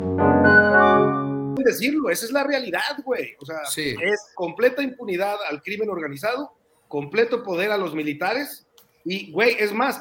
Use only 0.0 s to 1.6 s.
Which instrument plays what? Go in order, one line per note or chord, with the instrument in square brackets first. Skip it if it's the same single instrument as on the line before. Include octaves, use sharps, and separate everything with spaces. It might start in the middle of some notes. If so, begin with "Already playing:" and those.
Already playing: [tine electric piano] F#2
C#3 G#3 B3 D4
[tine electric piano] G#3 [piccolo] F#6
[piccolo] F#6
[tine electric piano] C#4 F#4
[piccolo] D6
[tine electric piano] C#3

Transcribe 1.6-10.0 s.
en decirlo, esa es la realidad, güey. O sea, es completa impunidad al crimen organizado, completo poder a los militares. Y, güey, es más,